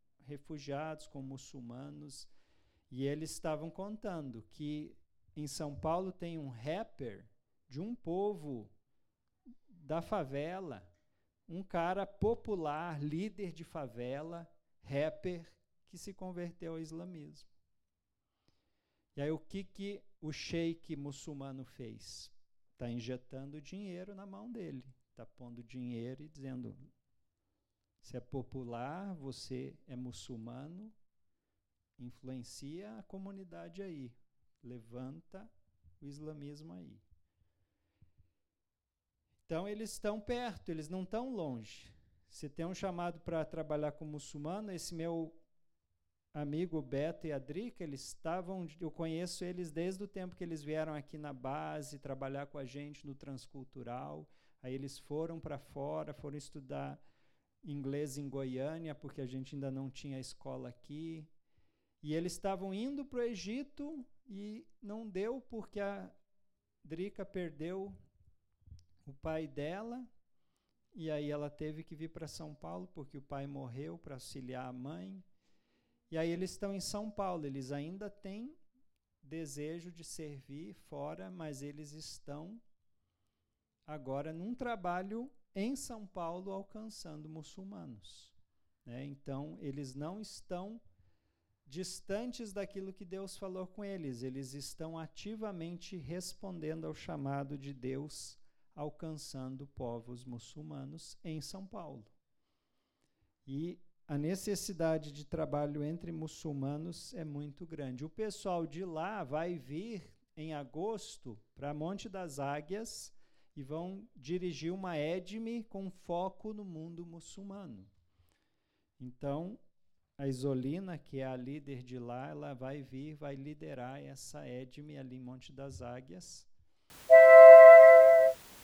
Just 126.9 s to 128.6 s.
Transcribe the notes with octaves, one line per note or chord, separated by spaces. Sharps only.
C5 E5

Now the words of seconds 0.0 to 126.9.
refugiados, com muçulmanos, e eles estavam contando que em São Paulo tem um rapper de um povo da favela, um cara popular, líder de favela, rapper que se converteu ao islamismo. E aí o que que o sheik muçulmano fez? Está injetando dinheiro na mão dele, está pondo dinheiro e dizendo: se é popular, você é muçulmano, influencia a comunidade aí, levanta o islamismo aí. Então eles estão perto, eles não estão longe. Se tem um chamado para trabalhar com muçulmano, esse meu amigo Beto e a Drica, eles estavam, eu conheço eles desde o tempo que eles vieram aqui na base trabalhar com a gente no transcultural. Aí eles foram para fora, foram estudar inglês em Goiânia, porque a gente ainda não tinha escola aqui. E eles estavam indo para o Egito e não deu porque a Drica perdeu o pai dela. E aí ela teve que vir para São Paulo porque o pai morreu para auxiliar a mãe. E aí eles estão em São Paulo, eles ainda têm desejo de servir fora, mas eles estão agora num trabalho em São Paulo alcançando muçulmanos. Né? Então, eles não estão distantes daquilo que Deus falou com eles, eles estão ativamente respondendo ao chamado de Deus, alcançando povos muçulmanos em São Paulo. E a necessidade de trabalho entre muçulmanos é muito grande. O pessoal de lá vai vir em agosto para Monte das Águias e vão dirigir uma EDME com foco no mundo muçulmano. Então, a Isolina, que é a líder de lá, ela vai vir, vai liderar essa EDME ali em Monte das Águias.